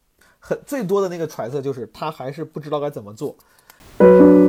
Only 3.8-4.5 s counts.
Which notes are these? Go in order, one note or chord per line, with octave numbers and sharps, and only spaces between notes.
F#3 B4
D4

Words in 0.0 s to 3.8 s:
很最多的那个揣测就是他还是不知道该怎么做。